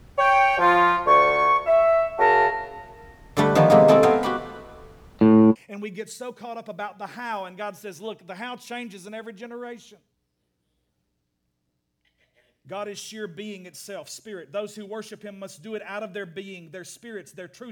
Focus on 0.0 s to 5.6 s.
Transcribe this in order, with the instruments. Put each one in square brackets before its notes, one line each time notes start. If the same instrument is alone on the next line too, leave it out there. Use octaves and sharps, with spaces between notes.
[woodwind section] C#5 G5
F3 F4
D2 C#6
E5
C#3 F#4 A#4 A5
[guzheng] D3 G3 A3 B4
D#3 F3 B3 D#4 C5 C#5
C3 G#3 A#3 B3
A3 C4 E4 G#4 A4
B3 C4 F5 G5 G#5 A#5
F#4 G4 B5
[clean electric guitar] A2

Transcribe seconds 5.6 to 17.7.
And we get so caught up about the how. And God says, look, the how changes in every generation. God is sheer being itself, spirit. Those who worship Him must do it out of their being, their spirits, their true